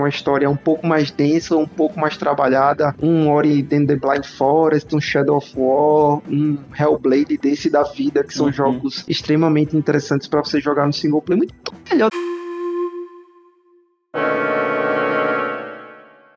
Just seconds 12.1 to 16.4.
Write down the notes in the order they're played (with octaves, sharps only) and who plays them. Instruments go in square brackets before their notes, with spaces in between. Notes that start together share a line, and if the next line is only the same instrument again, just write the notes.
[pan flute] F4
[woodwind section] B2 D3 D#3 A3 A#3 C#4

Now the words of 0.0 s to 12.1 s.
uma história um pouco mais densa, um pouco mais trabalhada, um Ori and the Blind Forest, um Shadow of War, um Hellblade desse da vida, que são uhum. jogos extremamente interessantes para você jogar no single player, muito melhor